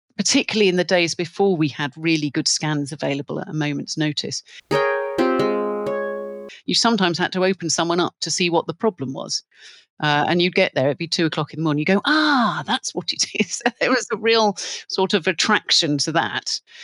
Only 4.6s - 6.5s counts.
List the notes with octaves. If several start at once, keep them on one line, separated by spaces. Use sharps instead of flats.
G#4 A#4 C#5 G5
C4 F4 G4
G#3
C#5